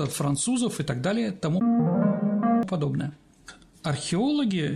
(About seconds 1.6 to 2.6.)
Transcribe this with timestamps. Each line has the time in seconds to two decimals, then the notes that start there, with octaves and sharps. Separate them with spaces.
1.61 A#3
1.79 D#3
1.87 F3
1.94 G3
2.02 G#3
2.43 A#3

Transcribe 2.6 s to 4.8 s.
подобное. Археологи,